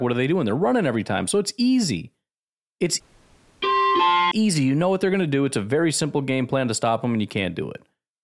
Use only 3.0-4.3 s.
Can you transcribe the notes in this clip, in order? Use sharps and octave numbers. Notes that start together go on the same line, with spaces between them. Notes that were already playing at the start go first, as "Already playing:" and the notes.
G4 C6
F4 A5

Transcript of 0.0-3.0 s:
what are they doing? They're running every time. So it's easy. It's